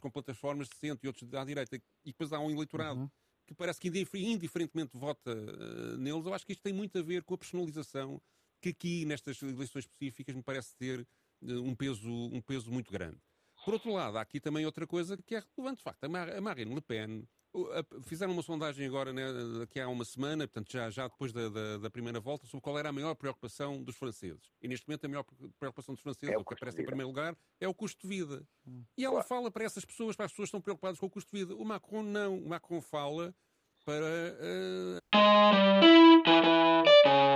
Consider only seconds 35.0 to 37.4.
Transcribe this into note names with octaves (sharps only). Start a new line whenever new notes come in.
G#3
G3
E4
E3
E3
D5
C#3